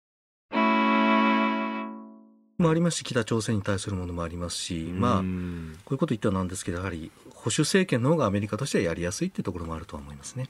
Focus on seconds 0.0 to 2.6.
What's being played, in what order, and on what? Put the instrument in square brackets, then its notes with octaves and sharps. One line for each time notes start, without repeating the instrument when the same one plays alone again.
[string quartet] A3 C#4 E4 F#4